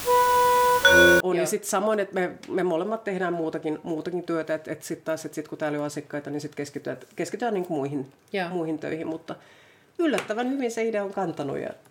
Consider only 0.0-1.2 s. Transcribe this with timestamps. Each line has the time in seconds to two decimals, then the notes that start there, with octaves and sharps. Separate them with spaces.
0.07 B4
0.85 F2 C#5 A#5 F#6